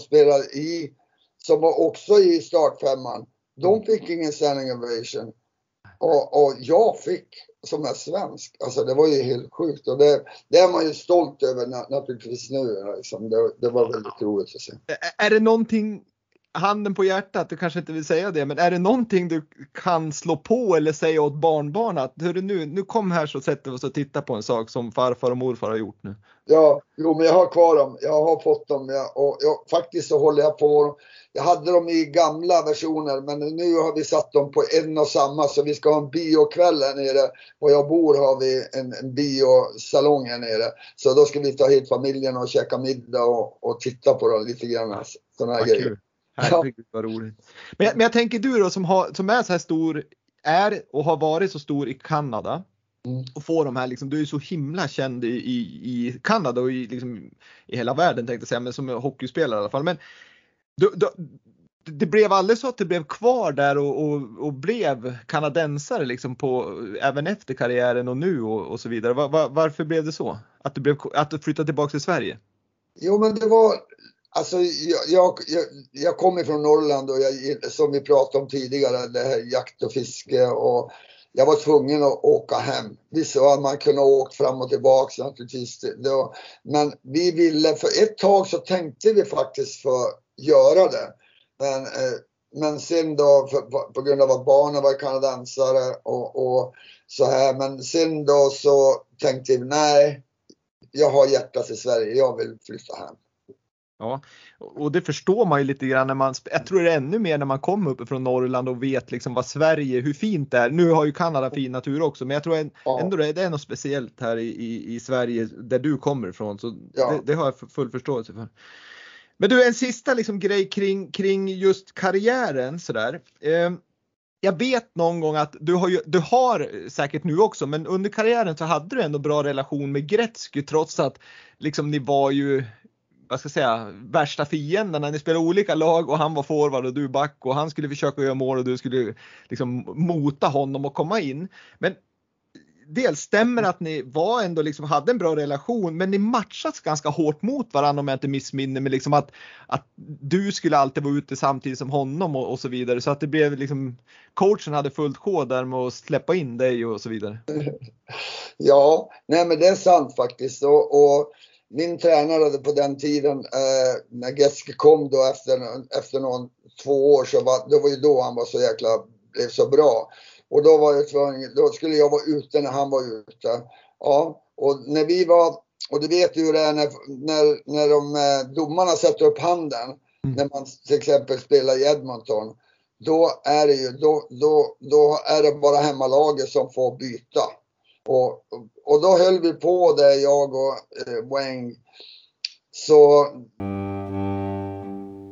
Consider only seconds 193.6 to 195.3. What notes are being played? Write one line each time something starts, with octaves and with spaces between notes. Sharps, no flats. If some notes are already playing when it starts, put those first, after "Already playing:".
Already playing: G2
G2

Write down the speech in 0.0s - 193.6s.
spelade i, som var också i startfemman. De mm. fick ingen standing ovation. Och, och jag fick som är svensk. Alltså det var ju helt sjukt och det, det är man ju stolt över naturligtvis nu. Liksom. Det, det var väldigt roligt att se. Är det någonting, handen på hjärtat, du kanske inte vill säga det, men är det någonting du kan slå på eller säga åt barnbarn att hörru nu, nu kom här så sätter vi oss och tittar på en sak som farfar och morfar har gjort nu? Ja, jo men jag har kvar dem. Jag har fått dem ja, och jag, faktiskt så håller jag på jag hade dem i gamla versioner men nu har vi satt dem på en och samma så vi ska ha en biokväll här nere. Och jag bor har vi en, en biosalong här nere. Så då ska vi ta hit familjen och käka middag och, och titta på dem lite grann. Sådana här grejer. Herregud vad roligt. Men jag, men jag tänker du då som, har, som är så här stor, är och har varit så stor i Kanada. Mm. Och få de här, liksom, du är så himla känd i, i, i Kanada och i, liksom, i hela världen tänkte jag säga, men som hockeyspelare i alla fall. Men du, du, det blev aldrig så att det blev kvar där och, och, och, blev kanadensare liksom på, även efter karriären och nu och, och så vidare. Var, var, varför blev det så? Att du, blev, att du flyttade tillbaka till Sverige? Jo men det var, alltså jag, jag, jag, kommer från Norrland och jag, som vi pratade om tidigare, det här jakt och fiske och jag var tvungen att åka hem. Visst att man kunde åka åkt fram och tillbaks naturligtvis. Det var, men vi ville, för ett tag så tänkte vi faktiskt för göra det. Men, eh, men sen då för, på grund av att barnen var kanadensare och, och så här. Men sen då så tänkte vi nej, jag har hjärtat i Sverige, jag vill flytta hem. Ja, och det förstår man ju lite grann när man, jag tror det är ännu mer när man kommer uppifrån Norrland och vet liksom vad Sverige, hur fint det är. Nu har ju Kanada fin natur också, men jag tror ändå det är något speciellt här i, i, i Sverige där du kommer ifrån. Så ja. det, det, har jag full förståelse för. Men du, en sista liksom grej kring, kring just karriären sådär. Eh, jag vet någon gång att du har, ju, du har säkert nu också, men under karriären så hade du ändå bra relation med Gretzky trots att liksom ni var ju vad ska jag säga, värsta fienderna. Ni spelade olika lag och han var forward och du back och han skulle försöka göra mål och du skulle liksom mota honom och komma in. Men dels stämmer att ni var ändå liksom hade en bra relation men ni matchats ganska hårt mot varandra om jag inte missminner mig. Liksom att, att du skulle alltid vara ute samtidigt som honom och, och, så vidare så att det blev liksom coachen hade fullt sjå där med att släppa in dig och så vidare. Ja, nej men det är sant faktiskt och, och min tränare på den tiden eh, när Getske kom då efter, efter någon två år så var det var ju då han var så jäkla, blev så bra. Och då var jag tvungen, då skulle jag vara ute när han var ute. Ja, och när vi var, och du vet ju hur det är när, när, när de, eh, domarna sätter upp handen, mm. när man till exempel spelar i Edmonton. Då är det ju, då, då, då är det bara hemmalaget som får byta. Och, och då höll vi på där, jag och eh, Wang. Så